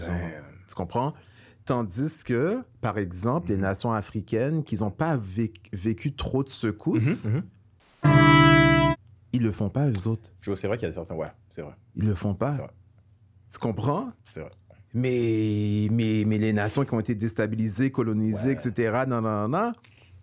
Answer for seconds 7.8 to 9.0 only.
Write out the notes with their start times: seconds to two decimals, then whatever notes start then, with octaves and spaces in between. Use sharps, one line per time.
8.04 C2 D3 E4